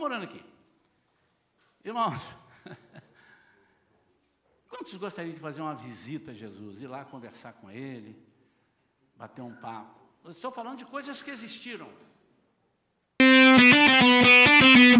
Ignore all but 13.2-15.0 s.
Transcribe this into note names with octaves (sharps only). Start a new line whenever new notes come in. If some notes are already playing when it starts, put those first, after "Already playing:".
Already playing: C4
B3
D4
C4
B3
B3
D4
C4
B3